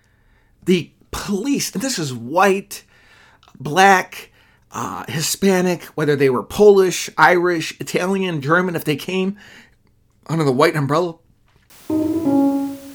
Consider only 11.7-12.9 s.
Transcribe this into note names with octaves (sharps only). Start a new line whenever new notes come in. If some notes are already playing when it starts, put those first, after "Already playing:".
D#4
E4
E4
C#4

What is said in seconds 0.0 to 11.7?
the police, and this is white, black, uh, Hispanic, whether they were Polish, Irish, Italian, German, if they came under the white umbrella,